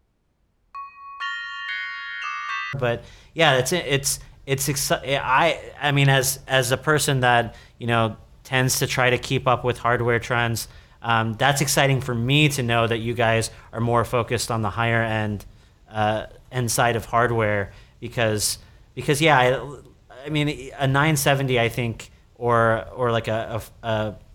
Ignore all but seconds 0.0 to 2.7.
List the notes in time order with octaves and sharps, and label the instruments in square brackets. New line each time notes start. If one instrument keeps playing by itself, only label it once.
[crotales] C#6
C#6 F6 A6 A#6 F7 G7
F#6 G#6 A#6 C7 C#7 G7
D6 D#6 A#6 E7 F7
C#6 G6 A6 B6 E7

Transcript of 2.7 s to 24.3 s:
But yeah, it's, it's, it's I, I mean, as, as a person that, you know, tends to try to keep up with hardware trends, um, that's exciting for me to know that you guys are more focused on the higher end, uh, end side of hardware because because yeah, I, I mean a 970 I think or or like a a,